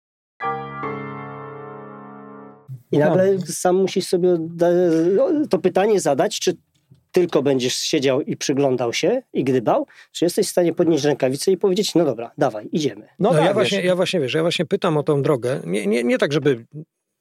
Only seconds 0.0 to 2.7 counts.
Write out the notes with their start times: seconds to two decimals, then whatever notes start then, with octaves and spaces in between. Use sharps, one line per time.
0.40 C#2 A#4 G5 D6 G#6 B6
0.83 G#2 C#3 A4 C#6 C7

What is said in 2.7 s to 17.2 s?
I nagle sam musisz sobie da- to pytanie zadać, czy tylko będziesz siedział i przyglądał się i gdybał, czy jesteś w stanie podnieść rękawicę i powiedzieć, no dobra, dawaj, idziemy. No, No, tak, ja, wiesz. właśnie, ja właśnie, wiesz, ja właśnie pytam o tą drogę. Nie, nie, nie tak, żeby...